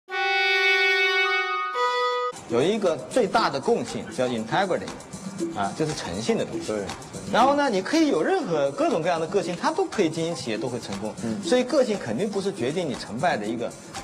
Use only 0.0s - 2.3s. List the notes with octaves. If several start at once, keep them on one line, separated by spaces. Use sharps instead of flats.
F#4 G4
D#6
B4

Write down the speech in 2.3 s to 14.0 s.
有一个最大的共性叫 integrity，啊，就是诚信的东西。对。然后呢，你可以有任何各种各样的个性，他都可以经营企业，都会成功。嗯。所以个性肯定不是决定你成败的一个